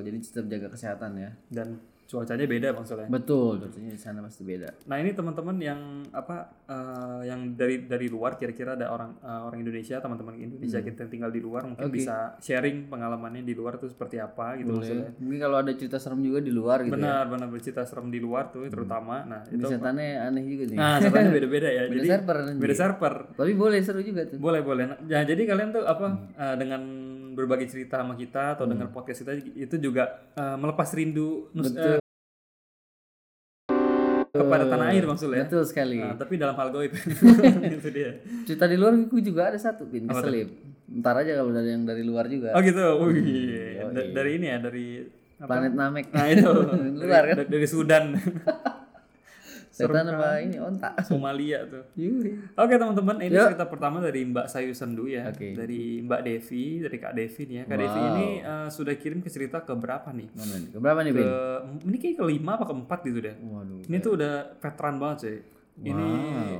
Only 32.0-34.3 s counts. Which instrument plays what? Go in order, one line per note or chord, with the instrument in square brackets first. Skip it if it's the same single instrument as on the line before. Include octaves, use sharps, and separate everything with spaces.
[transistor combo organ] C4 D4 F#4 G4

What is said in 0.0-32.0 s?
Jadi tetap jaga kesehatan ya. Dan cuacanya beda Bang Soleh. Betul, tentunya di sana pasti beda. Nah ini teman-teman yang apa eh, yang dari dari luar kira-kira ada orang eh, orang Indonesia teman-teman Hmm. Indonesia kita yang tinggal di luar mungkin bisa sharing pengalamannya di luar tuh seperti apa gitu maksudnya. Mungkin kalau ada cerita serem juga di luar gitu ya. Benar benar bercerita serem di luar tuh terutama. Nah itu Setannya aneh juga nih. nah sebenarnya beda-beda ya. Beda jadi server beda server. Tapi boleh seru juga tuh. Boleh boleh. Nah, ya, jadi kalian tuh apa Hmm. eh, dengan berbagi cerita sama kita atau dengan podcast kita itu juga eh, melepas rindu nus- eh,